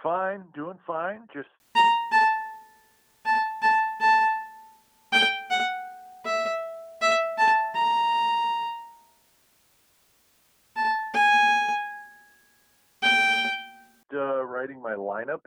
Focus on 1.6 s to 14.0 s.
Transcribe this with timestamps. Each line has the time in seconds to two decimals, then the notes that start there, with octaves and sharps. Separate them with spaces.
1.75 A#5
2.12 A5
3.26 A5
3.62 A5
4.01 A5
5.12 G5
5.51 F#5
6.25 E5
7.01 E5
7.38 A5
7.75 A#5
10.76 A5
11.14 G#5
13.03 G5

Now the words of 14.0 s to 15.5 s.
uh, writing my lineup